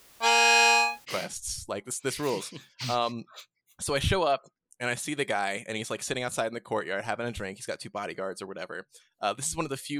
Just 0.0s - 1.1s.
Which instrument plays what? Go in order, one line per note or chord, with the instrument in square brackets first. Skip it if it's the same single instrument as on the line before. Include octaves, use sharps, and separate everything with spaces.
[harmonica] A#3 G#5